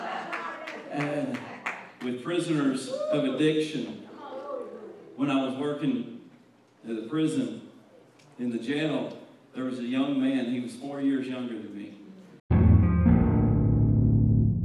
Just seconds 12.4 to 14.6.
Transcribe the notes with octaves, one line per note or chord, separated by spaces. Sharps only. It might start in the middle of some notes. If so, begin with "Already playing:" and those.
E2 G#2 F#3 A3
F3
D1 A#1 G2 A#3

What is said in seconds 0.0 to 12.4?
And with prisoners of addiction, when I was working at the prison in the jail, there was a young man. He was four years younger than me.